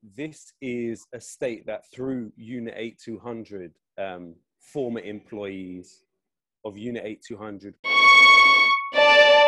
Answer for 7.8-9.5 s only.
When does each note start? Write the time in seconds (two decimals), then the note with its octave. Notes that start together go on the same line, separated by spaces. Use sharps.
7.91 C#6
8.96 D5 A5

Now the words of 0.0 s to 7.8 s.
this is a state that through Unit 8200, um, former employees of Unit 8200